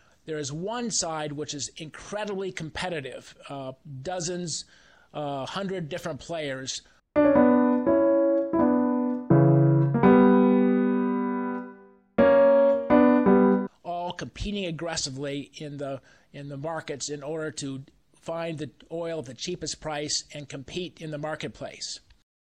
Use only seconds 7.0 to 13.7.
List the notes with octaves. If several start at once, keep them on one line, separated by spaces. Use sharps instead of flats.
D4
C#4
B3 D4
C#4 E4
E4
B3 D4
C#3 E3
A#3
G3 B3
A#3 C#4
B3 D4
G3 B3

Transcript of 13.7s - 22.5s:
all competing aggressively in the in the markets in order to find the oil at the cheapest price and compete in the marketplace.